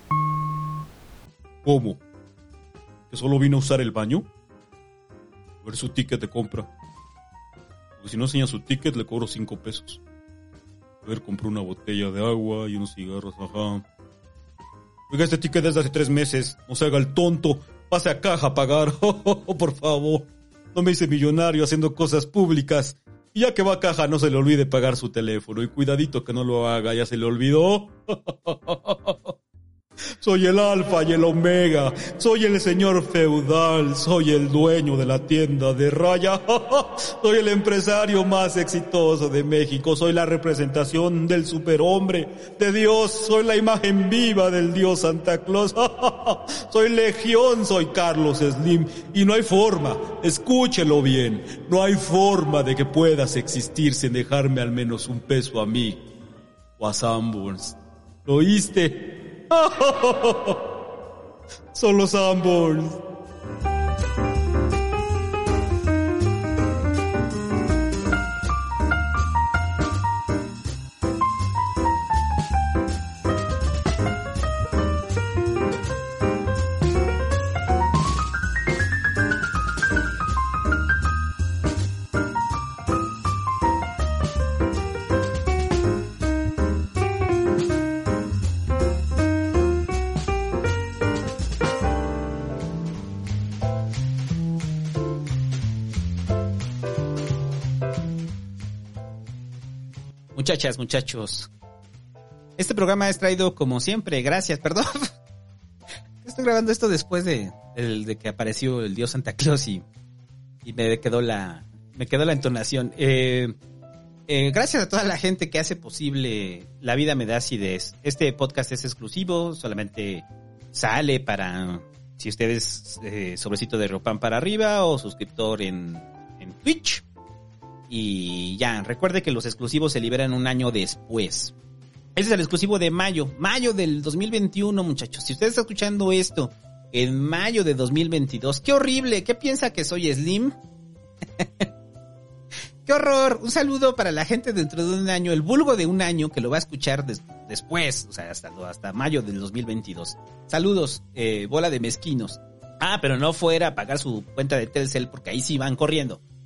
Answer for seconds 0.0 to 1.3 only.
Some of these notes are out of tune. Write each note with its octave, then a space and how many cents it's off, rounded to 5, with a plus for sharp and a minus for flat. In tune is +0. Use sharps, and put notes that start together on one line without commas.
D#3 -35 C#6 -30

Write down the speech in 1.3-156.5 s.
¿Cómo? ¿Que solo vino a usar el baño? A ver su ticket de compra. Porque si no enseña su ticket, le cobro cinco pesos. A ver, compró una botella de agua y unos cigarros, ajá. Oiga, este ticket es de hace tres meses. No se haga el tonto. Pase a caja a pagar. por favor. No me hice millonario haciendo cosas públicas. Y ya que va a caja, no se le olvide pagar su teléfono. Y cuidadito que no lo haga, ya se le olvidó. Soy el alfa y el omega, soy el señor feudal, soy el dueño de la tienda de raya, soy el empresario más exitoso de México, soy la representación del superhombre, de Dios, soy la imagen viva del Dios Santa Claus, soy legión, soy Carlos Slim, y no hay forma, escúchelo bien, no hay forma de que puedas existir sin dejarme al menos un peso a mí. O a Sanborns. ¿Lo? Son los Sanborns. Muchachas, muchachos. Este programa es traído como siempre, gracias, perdón. Estoy grabando esto después de, de que apareció el dios Santa Claus y, y me quedó la, me quedó la entonación. Eh, eh, gracias a toda la gente que hace posible La Vida Me Da Acidez. Este podcast es exclusivo, solamente sale para si ustedes eh, sobrecito de Ropan para arriba o suscriptor en, en Twitch. Y ya, recuerde que los exclusivos se liberan un año después. Ese es el exclusivo de mayo, mayo del 2021, muchachos. Si usted está escuchando esto en mayo de 2022, qué horrible, ¿qué piensa que soy Slim? ¡Qué horror! Un saludo para la gente dentro de un año, el vulgo de un año que lo va a escuchar después, o sea, hasta, mayo del 2022. Saludos, eh, bola de mezquinos. Ah, pero no fuera a pagar su cuenta de Telcel porque ahí sí van corriendo.